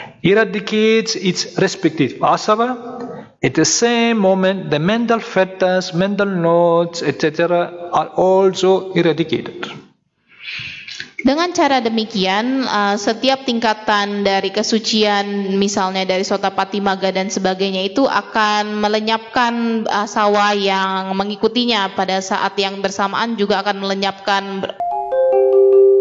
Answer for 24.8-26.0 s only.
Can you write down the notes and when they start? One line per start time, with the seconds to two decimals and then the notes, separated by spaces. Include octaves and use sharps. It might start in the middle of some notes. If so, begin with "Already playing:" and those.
Already playing: F5
24.91 G4 G#5
25.12 C5
25.32 G4 G5
25.53 G4
25.73 G4